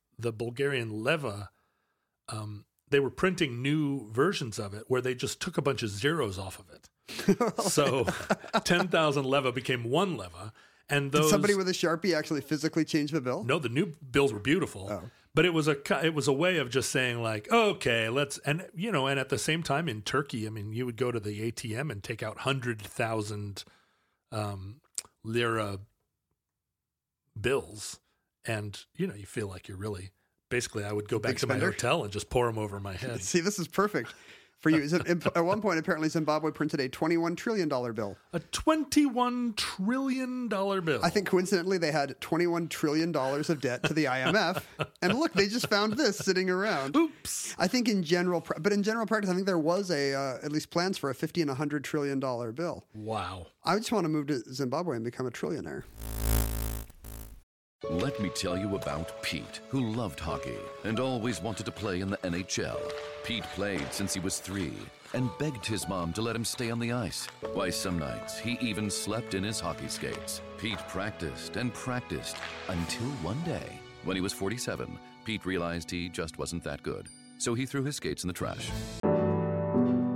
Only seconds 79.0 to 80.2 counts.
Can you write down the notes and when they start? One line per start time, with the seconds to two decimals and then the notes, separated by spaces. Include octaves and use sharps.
79.03 G2 E3 A3 D4 F#4
79.74 B2 G3 B3 F#4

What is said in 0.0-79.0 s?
the Bulgarian leva um, they were printing new versions of it where they just took a bunch of zeros off of it. so ten thousand leva became one leva, And Did somebody with a sharpie actually physically change the bill? no, the new bills were beautiful, but it was a it was a way of just saying like, okay, let's and you know, and at the same time in Turkey, I mean, you would go to the ATM and take out hundred thousand um, lira bills, and you know, you feel like you're really basically. I would go back to my hotel and just pour them over my head. See, this is perfect for you. At one point, apparently, Zimbabwe printed a $21 trillion bill. A twenty-one trillion dollar bill. I think coincidentally, they had $21 trillion of debt to the IMF. and look, they just found this sitting around. Oops. I think in general, but in general practice, I think there was a uh, at least plans for a 50 and 100 trillion dollar bill. Wow. I just want to move to Zimbabwe and become a trillionaire. Let me tell you about Pete, who loved hockey and always wanted to play in the NHL. Pete played since he was three and begged his mom to let him stay on the ice. Why, some nights he even slept in his hockey skates. Pete practiced and practiced until one day, when he was 47, Pete realized he just wasn't that good. So he threw his skates in the trash.